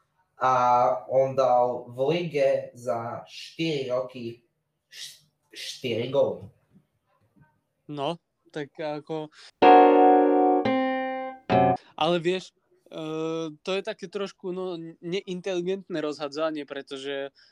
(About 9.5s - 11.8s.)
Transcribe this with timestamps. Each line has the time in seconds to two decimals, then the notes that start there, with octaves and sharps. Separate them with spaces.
9.62 B3 D4 F#4 A#4 C5 C#5
10.65 C4
11.50 F#2 C3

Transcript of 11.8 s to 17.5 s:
ale vieš, uh, to je také trošku no, neinteligentné rozhadzanie, pretože